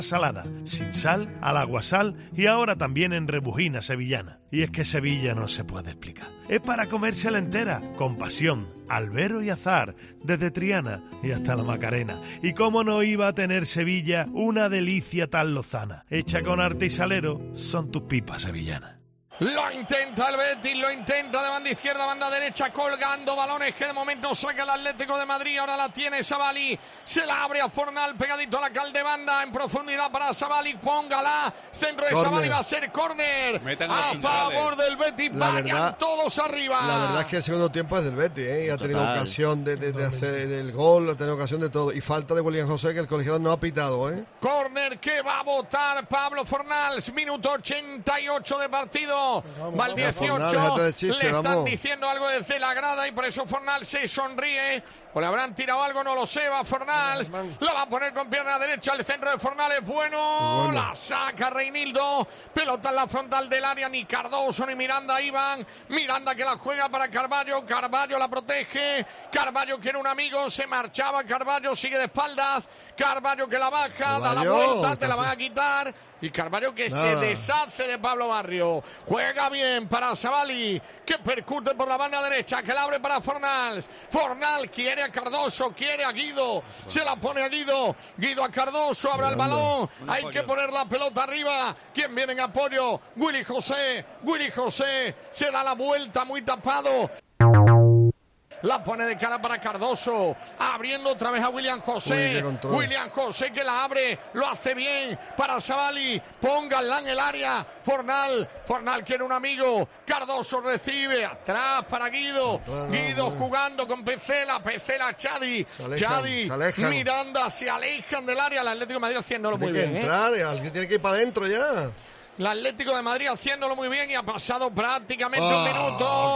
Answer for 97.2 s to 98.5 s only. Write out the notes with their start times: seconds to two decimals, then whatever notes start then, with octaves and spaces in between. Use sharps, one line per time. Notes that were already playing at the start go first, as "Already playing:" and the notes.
97.40 A#2
97.54 G#2
97.67 A#2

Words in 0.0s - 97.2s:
salada, sin sal, al aguasal y ahora también en rebujina sevillana. Y es que Sevilla no se puede explicar. Es para comérsela entera, con pasión, albero y azar, desde Triana y hasta la Macarena. Y cómo no iba a tener Sevilla una delicia tan lozana, hecha con arte y salero, son tus pipas sevillanas. Lo intenta el Betis, lo intenta de banda izquierda, banda derecha, colgando balones que de momento saca el Atlético de Madrid. Ahora la tiene Sabali, se la abre a Fornal, pegadito a la caldebanda, en profundidad para Sabali, póngala. Centro de. Sabali va a ser córner a favor del Betis. La Vayan verdad- todos arriba. La verdad es que el segundo tiempo es del Betis, ¿eh? Y ha tenido Total. ocasión de, de- de hacer el gol, ha tenido ocasión de todo. Y falta de William José, que el colegiado no ha pitado, ¿eh? Córner que va a votar Pablo Fornals, minuto 88 de partido. Va al Ya, Fornals, 18. déjate de chiste, Le están diciendo algo desde la grada y por eso Fornals se sonríe. O le habrán tirado algo, no lo sé. Va Fornals. Lo va a poner con pierna derecha. El centro de Fornals es bueno. Bueno. La saca Reinildo. Pelota en la frontal del área. Ni Cardoso ni Miranda iban. Miranda que la juega para Carballo. Carballo la protege. Carballo que era un amigo. Se marchaba. Carballo sigue de espaldas. Carballo que la baja. Da la vuelta. Te la van a quitar. Y Carballo que Nada. se deshace de Pablo Barrio. Juega bien para Savali, que percute por la banda derecha, que la abre para Fornals. Fornal quiere a Cardoso, quiere a Guido. Se la pone a Guido. Guido a Cardoso, abre el balón. Un Hay apoyo. que poner la pelota arriba. ¿Quién viene en apoyo? Willy José. Willy José se da la vuelta muy tapado.